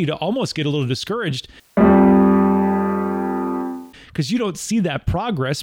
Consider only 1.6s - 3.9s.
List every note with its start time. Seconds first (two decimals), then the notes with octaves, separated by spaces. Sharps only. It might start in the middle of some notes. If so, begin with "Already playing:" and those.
1.77 F2 G3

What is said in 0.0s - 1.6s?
to almost get a little discouraged